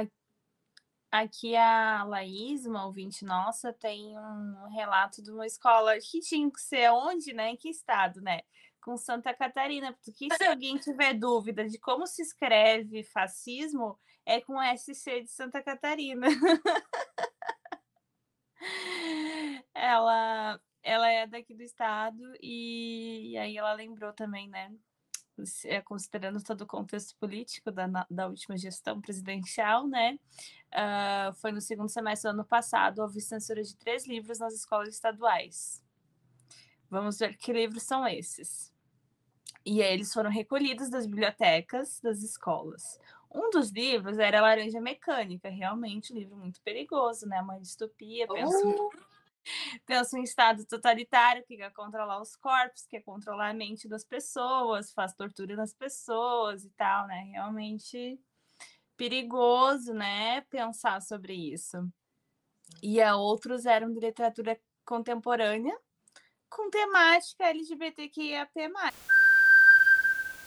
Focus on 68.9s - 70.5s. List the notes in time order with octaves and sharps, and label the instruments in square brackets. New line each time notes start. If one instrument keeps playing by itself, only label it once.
[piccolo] G6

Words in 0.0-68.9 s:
Aqui a Laís, uma ouvinte nossa, tem um relato de uma escola que tinha que ser onde, né? Em que estado, né? Com Santa Catarina. Porque se alguém tiver dúvida de como se escreve fascismo, é com SC de Santa Catarina. ela, ela é daqui do estado e, e aí ela lembrou também, né? é, considerando todo o contexto político da, da última gestão presidencial, né? Uh, foi no segundo semestre do ano passado, houve censura de três livros nas escolas estaduais. Vamos ver que livros são esses. E eles foram recolhidos das bibliotecas das escolas. Um dos livros era Laranja Mecânica, realmente um livro muito perigoso, né? Uma distopia, penso. Oh pensa em Estado totalitário que quer controlar os corpos, quer controlar a mente das pessoas, faz tortura nas pessoas e tal, né? Realmente perigoso, né? Pensar sobre isso. E a outros eram de literatura contemporânea com temática LGBTQIAP+,